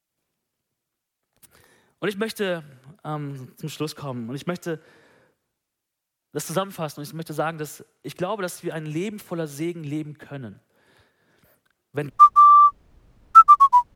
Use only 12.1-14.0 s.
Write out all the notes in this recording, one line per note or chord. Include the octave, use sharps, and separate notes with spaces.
D6
D6
E6
D6
C#6
B5